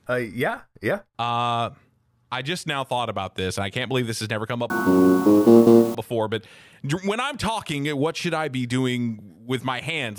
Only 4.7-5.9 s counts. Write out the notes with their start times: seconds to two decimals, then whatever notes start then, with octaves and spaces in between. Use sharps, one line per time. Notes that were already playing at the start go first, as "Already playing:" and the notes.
Already playing: C#6 F#6
4.86 F#2
5.26 G#2
5.46 A#2
5.66 A#2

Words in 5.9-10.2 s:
before. But when I'm talking, what should I be doing with my hands?